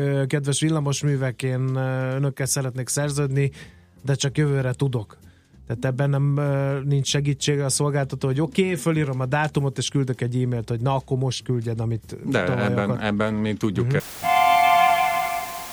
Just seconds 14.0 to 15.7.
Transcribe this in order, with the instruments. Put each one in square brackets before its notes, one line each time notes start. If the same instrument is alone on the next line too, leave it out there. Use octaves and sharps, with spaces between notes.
[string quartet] F5 F#5 A5 C6 D6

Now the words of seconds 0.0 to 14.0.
kedves villamosművek, én önökkel szeretnék szerződni, de csak jövőre tudok. Tehát ebben nem nincs segítsége a szolgáltató, hogy oké, okay, fölírom a dátumot, és küldök egy e-mailt, hogy na, akkor most küldjed, amit De ebben, akart. ebben mi tudjuk uh-huh.